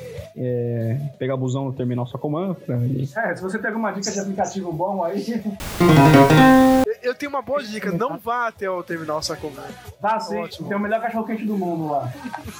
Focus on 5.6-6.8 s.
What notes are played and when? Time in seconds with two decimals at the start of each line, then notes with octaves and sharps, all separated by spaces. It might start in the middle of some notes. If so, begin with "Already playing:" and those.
5.80 F3
5.89 D#3
5.96 C#3
6.05 D#3
6.14 C#3
6.30 D#3
6.37 C4